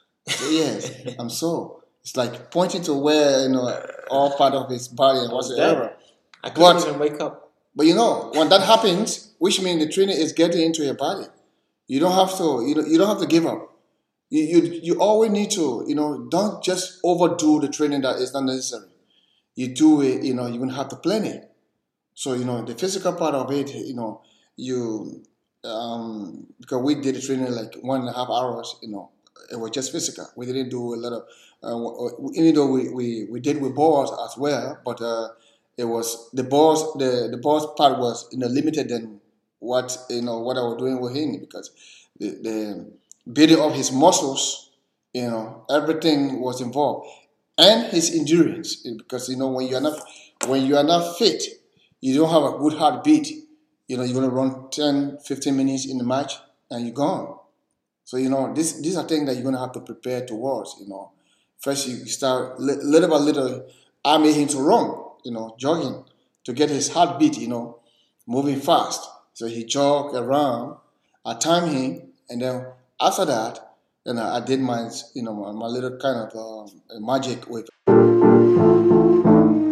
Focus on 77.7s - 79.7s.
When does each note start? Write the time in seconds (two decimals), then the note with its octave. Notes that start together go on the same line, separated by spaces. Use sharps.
77.87 A#2 G3 D4 F4 G4 A4
78.21 A#2 G3 D4 A4
78.56 A1 A2 A3
78.90 A1 A2 A3
79.24 A1 A2 A3 D4 D#4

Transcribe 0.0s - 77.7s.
Said, yes, I'm sore. It's like pointing to where you know all part of his body and whatsoever. I couldn't But- even wake up. But you know, when that happens, which means the training is getting into your body. You don't have to. You don't, you don't have to give up. You, you you always need to. You know, don't just overdo the training that is not necessary. You do it. You know, you're gonna have to plan it. So you know, the physical part of it. You know, you um because we did the training like one and a half hours. You know, it was just physical. We didn't do a lot of. Uh, even though we, we, we did with balls as well, but uh, it was the balls the the balls part was you know limited than what you know what I was doing with him because the, the building of his muscles, you know, everything was involved, and his endurance because you know when you are not when you are not fit, you don't have a good heartbeat. You know, you're gonna run 10, 15 minutes in the match and you're gone. So you know, this these are things that you're gonna have to prepare towards. You know, first you start little by little. I made him to run. You know, jogging to get his heartbeat. You know, moving fast. So he jog around. I timed him, and then after that, then I, I did my you know my, my little kind of um, magic with